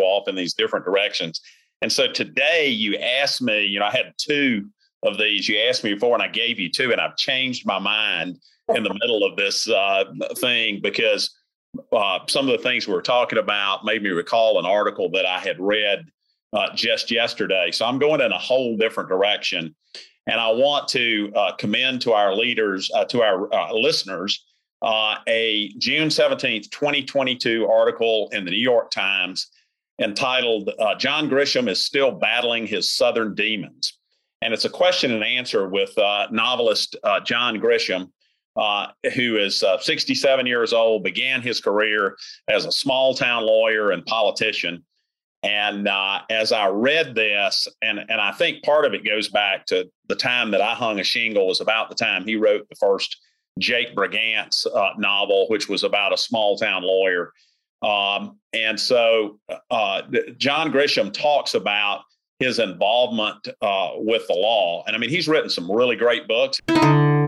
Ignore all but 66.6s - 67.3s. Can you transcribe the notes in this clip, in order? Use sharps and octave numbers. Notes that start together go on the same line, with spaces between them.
E4
D#4
D3